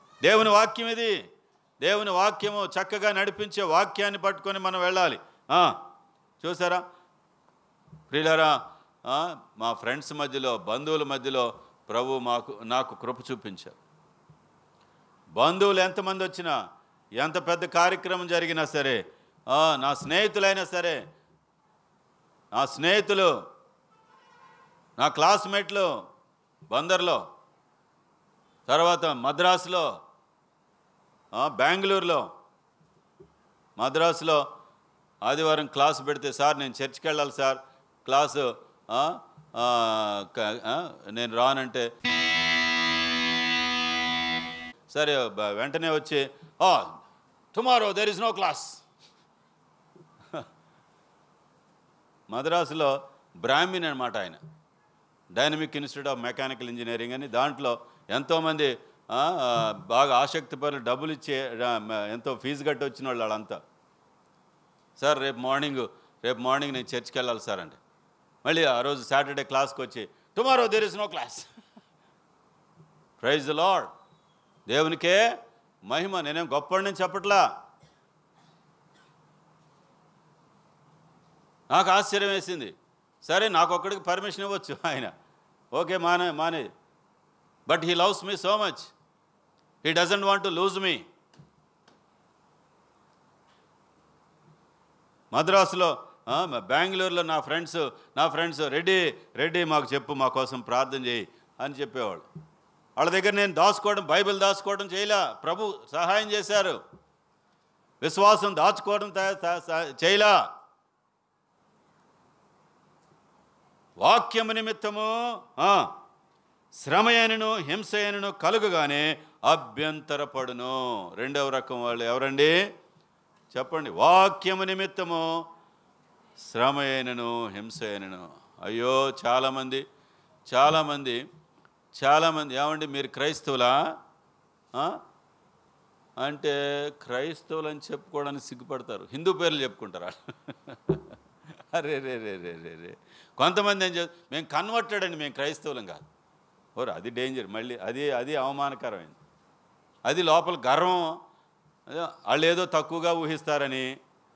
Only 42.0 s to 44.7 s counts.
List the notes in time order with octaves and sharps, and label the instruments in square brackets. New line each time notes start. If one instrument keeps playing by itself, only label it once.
[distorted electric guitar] B3 E4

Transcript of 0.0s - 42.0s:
దేవుని వాక్యం ఇది. దేవుని వాక్యము చక్కగా నడిపించే వాక్యాన్ని పట్టుకొని మనం వెళ్ళాలి. చూసారా? ప్రియులరా మా ఫ్రెండ్స్ మధ్యలో బంధువుల మధ్యలో ప్రభు మాకు నాకు కృప చూపించారు. బంధువులు ఎంతమంది వచ్చినా ఎంత పెద్ద కార్యక్రమం జరిగినా సరే నా స్నేహితులైనా సరే నా స్నేహితులు నా క్లాస్మేట్లు బందర్లో తర్వాత మద్రాసులో బెంగళూరులో. మద్రాసులో ఆదివారం క్లాస్ పెడితే సార్ నేను చర్చికి వెళ్ళాలి సార్. క్లాసు నేను రానంటే